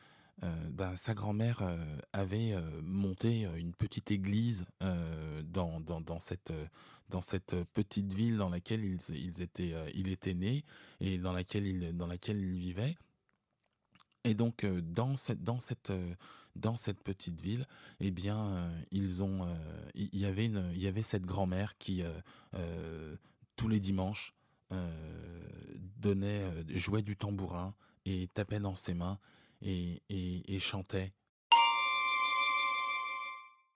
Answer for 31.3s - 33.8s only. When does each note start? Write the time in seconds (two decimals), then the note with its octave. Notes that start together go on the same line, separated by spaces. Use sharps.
31.52 A#5 C6 D6